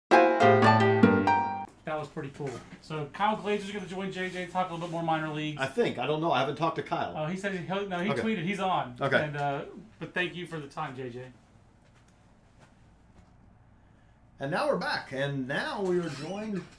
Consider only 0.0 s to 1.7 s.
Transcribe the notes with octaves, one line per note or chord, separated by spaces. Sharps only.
E4 F#4 C5 E5 F5 G#5
A2 G4 G#4 C5 F5
A2 C#5 D5 A5
G4
G2 A#4
G5 A#5